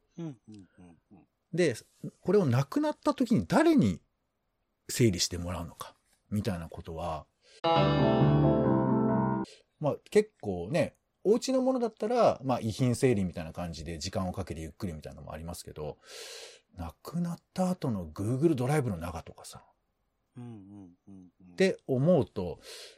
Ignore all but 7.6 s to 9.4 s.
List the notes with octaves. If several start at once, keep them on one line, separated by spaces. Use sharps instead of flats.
E3
D2 G3
C3 A3 C4 E4
D2
C3 A3 C4 E4
C2
C3 A3
C2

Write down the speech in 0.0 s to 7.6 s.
うん、うん、うん、うん。で、これをなくなった時に誰に整理してもらうのか、みたいなことは、